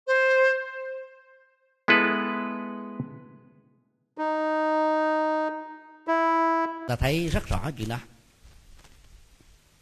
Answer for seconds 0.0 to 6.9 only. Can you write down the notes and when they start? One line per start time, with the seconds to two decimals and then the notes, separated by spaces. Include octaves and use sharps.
0.06 C5
1.88 G#3 B3 E4 A4 B4
4.18 D#4
6.08 E4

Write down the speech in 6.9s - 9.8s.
ta thấy rất rõ chuyện đó.